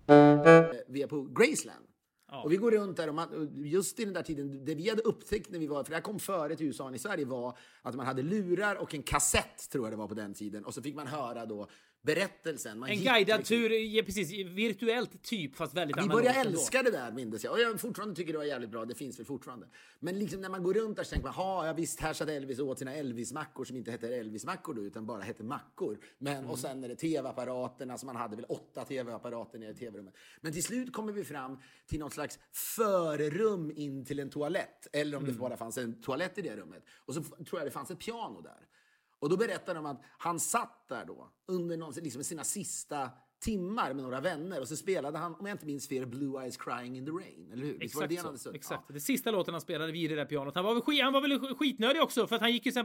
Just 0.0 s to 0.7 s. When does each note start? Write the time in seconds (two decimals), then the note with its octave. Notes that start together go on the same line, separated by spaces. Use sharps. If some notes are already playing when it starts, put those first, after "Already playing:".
0.09 D3
0.45 E3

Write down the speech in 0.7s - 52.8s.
vi är på Graceland. Och vi går runt där och man, just i den där tiden, det vi hade upptäckt när vi var, för det här kom före till USA än i Sverige, var att man hade lurar och en kassett, tror jag det var på den tiden. Och så fick man höra då berättelsen. Man En guidad liksom- tur, ja, precis, virtuellt typ, fast väldigt vi analogt började ändå. älska det där minns jag. Och jag fortfarande tycker det var jävligt bra. Det finns väl fortfarande. Men liksom när man går runt där så tänker man, ha, ja visst, här satt Elvis och åt sina Elvis-mackor som inte hette Elvis-mackor då, utan bara hette mackor. Men, Mm. Och sen är det tv-apparaterna, som man hade väl åtta tv-apparater nere i tv-rummet. Men till slut kommer vi fram till något slags förrum in till en toalett. Eller om Mm. det bara fanns en toalett i det rummet. Och så tror jag det fanns ett piano där. Och då berättar de att han satt där då under någon, liksom sina sista timmar med några vänner och så spelade han, om jag inte minns fel, Blue Eyes Crying in the Rain. Eller hur? Det Exakt det så. suttit- Exakt. Ja. Det sista låten han spelade vid det där pianot. Han var väl, skit, han var väl skitnödig också, för att han gick ju sen